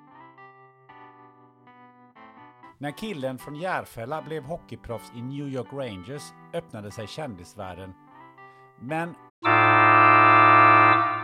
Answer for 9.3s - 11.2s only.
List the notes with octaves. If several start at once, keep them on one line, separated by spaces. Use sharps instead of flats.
A2 D#4 F4 D6 E6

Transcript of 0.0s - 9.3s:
När killen från Järfälla blev hockeyproffs i New York Rangers öppnade sig kändisvärlden. Men